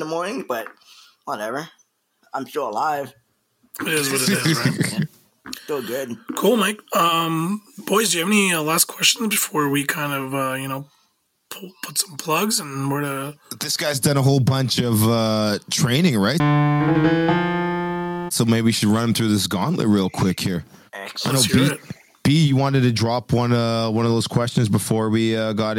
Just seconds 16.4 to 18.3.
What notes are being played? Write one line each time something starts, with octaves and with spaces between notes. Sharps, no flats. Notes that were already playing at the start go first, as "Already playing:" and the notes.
Already playing: D3
D#3
E3
D#3
E3
F3